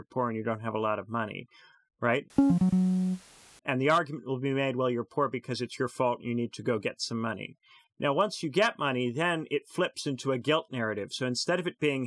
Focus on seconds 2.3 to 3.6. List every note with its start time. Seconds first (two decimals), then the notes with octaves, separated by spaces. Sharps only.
2.38 C#4
2.50 F3
2.61 F#3
2.72 F#3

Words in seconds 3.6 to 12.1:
And the argument will be made, well, you're poor because it's your fault. And you need to go get some money. Now, once you get money, then it flips into a guilt narrative. So instead of it being,